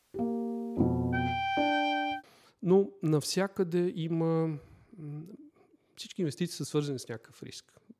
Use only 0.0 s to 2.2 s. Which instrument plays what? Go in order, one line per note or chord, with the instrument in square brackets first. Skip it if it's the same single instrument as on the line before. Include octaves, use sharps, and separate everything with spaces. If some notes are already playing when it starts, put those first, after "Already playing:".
[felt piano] A#3 G4
F2 B2
[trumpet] G5
[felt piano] D4